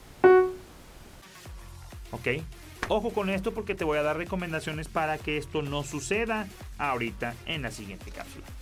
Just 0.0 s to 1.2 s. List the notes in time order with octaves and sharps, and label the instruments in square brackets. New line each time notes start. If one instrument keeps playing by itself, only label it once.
[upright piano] F#4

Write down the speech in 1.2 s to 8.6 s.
¿Ok? Ojo con esto porque te voy a dar recomendaciones para que esto no suceda ahorita en la siguiente cápsula.